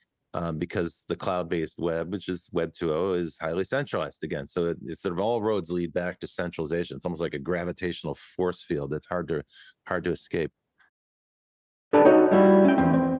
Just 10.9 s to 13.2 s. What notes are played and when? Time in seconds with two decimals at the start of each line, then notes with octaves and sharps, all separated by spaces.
11.93 D4 G4 A4 B4 D5 A5
12.05 D#4 F#4 C#5 D#5
12.31 G3 E4 F#4
12.65 C#4 G5
12.78 E2 C4
12.93 C4